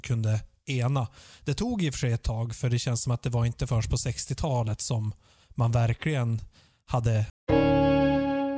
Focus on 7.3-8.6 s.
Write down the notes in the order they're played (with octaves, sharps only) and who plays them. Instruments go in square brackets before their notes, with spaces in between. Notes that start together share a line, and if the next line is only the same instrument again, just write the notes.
[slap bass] D1 [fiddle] C#4 [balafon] D#4 A#4 D5